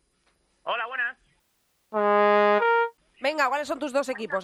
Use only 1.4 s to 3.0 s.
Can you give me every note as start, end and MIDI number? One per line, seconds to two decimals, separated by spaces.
1.95 2.57 56
2.60 2.84 70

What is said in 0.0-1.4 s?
Hola, buenas.